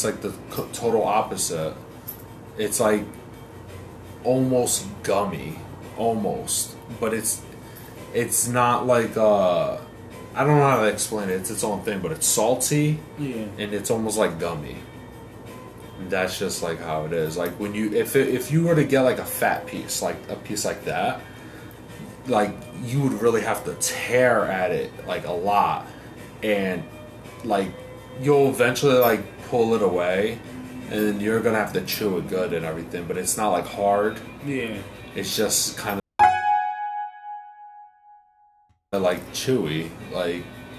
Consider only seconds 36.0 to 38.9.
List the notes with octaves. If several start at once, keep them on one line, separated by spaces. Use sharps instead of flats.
F#5 G#5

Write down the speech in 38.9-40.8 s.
of like chewy like